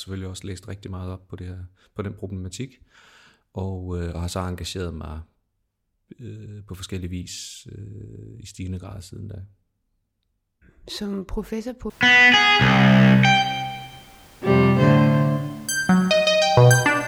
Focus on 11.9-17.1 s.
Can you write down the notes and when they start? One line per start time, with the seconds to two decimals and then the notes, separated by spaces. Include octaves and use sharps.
12.03 B3
12.34 G#4
12.61 C2
13.25 G5
14.43 F2 C3 G3
14.79 A2 D3 C5
15.69 G6
15.89 F#3
16.11 D#5
16.27 D#5
16.42 G5
16.57 B2
16.71 G6
16.86 D4